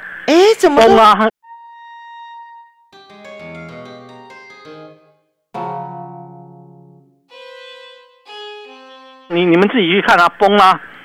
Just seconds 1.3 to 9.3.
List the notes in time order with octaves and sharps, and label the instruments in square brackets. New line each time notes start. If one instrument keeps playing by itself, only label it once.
[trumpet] A#5
[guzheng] G4
G#3
C#5
E2
F5
B2
G4
A#5
C5
G#4
D#3
[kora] C#3 F3 F#3
[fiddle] B4 C5
G#4
C4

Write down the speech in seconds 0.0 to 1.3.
哎，怎么崩啊？